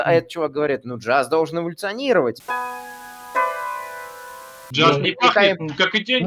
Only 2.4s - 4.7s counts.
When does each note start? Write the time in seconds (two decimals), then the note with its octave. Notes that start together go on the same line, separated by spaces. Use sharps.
2.48 B3 G#5
3.35 B4 C5 D5 E5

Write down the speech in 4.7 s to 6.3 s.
Джаз не пахнет, как и деньги.